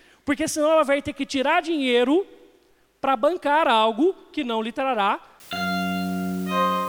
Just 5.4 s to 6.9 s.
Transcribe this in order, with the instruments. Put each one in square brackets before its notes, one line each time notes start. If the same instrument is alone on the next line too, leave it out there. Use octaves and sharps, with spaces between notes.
[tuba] F#2 [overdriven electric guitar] F5
[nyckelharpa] C5 D#5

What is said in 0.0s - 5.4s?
porque senão ela vai ter que tirar dinheiro para bancar algo que não lhe trará